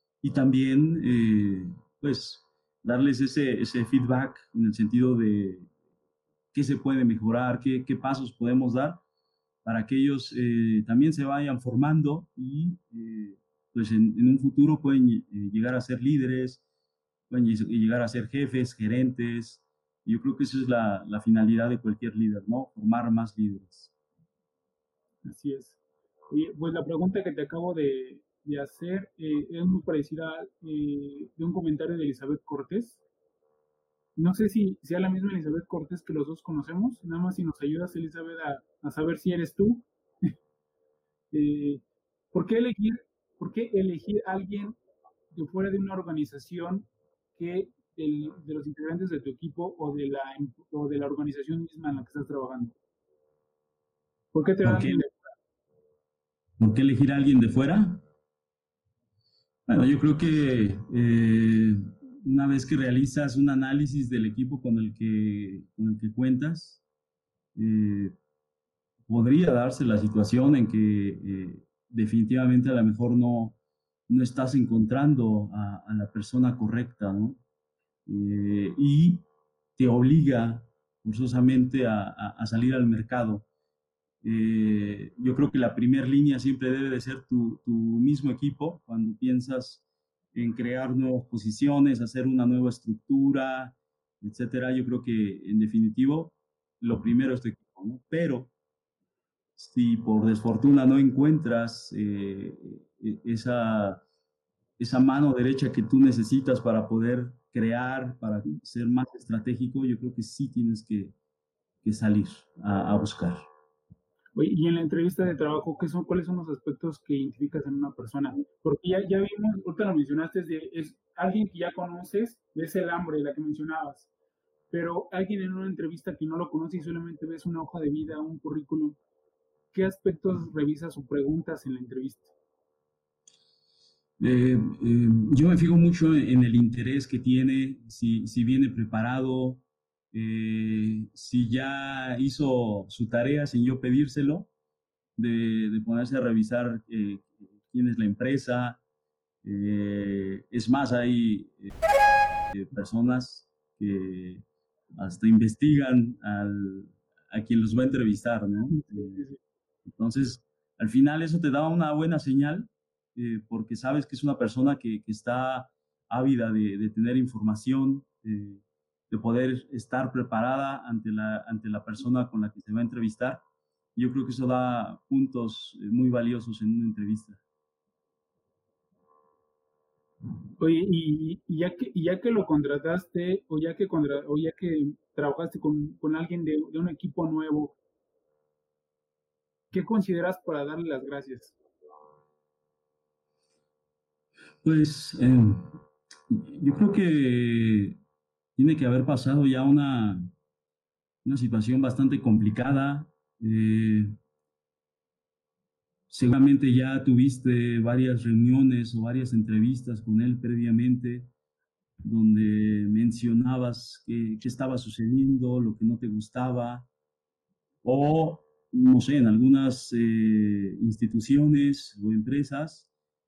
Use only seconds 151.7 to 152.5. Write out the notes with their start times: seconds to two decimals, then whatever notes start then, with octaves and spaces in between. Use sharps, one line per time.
151.82 E5
151.88 G#5
151.93 C#5
151.99 G#5